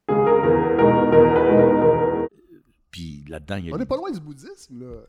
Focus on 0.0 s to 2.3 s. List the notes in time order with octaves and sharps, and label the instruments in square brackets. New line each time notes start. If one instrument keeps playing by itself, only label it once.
[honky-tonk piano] C#3 G#3 [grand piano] G#4
[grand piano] A#4
[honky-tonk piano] E2 [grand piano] A#4
[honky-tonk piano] B2 G#3 D#4 [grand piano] A#4
[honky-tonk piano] E2 [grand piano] A#4
[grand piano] B4
[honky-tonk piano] B2 G#3 D#4
[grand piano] A#4
[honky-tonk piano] E2 [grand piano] A#4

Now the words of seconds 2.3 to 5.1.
Puis là-dedans, il y a... On n'est pas loin du bouddhisme,